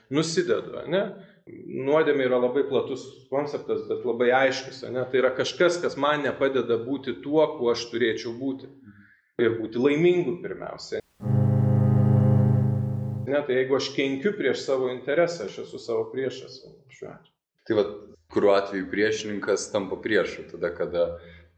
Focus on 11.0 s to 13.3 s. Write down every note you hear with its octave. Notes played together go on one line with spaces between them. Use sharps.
G#2 C3